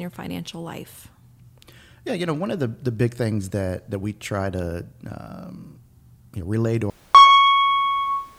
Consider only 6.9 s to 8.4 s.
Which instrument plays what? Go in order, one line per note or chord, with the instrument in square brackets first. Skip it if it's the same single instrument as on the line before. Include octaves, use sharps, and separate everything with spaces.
[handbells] C#6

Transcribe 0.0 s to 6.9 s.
your financial life. Yeah, you know, one of the, the big things that, that we try to um, you know, relay to